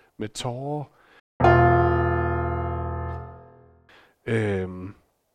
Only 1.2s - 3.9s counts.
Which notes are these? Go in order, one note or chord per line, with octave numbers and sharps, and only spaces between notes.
E1 F4